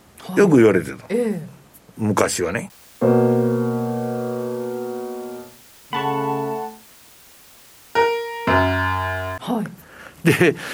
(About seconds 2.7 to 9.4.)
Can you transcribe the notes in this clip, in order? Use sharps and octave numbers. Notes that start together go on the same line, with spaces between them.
B2 A#3 C5 C#5
C#3 A3 F#5 A5 B5 C#6
A#4
F#2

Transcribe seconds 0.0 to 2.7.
よく言われてた。ええ、昔はね。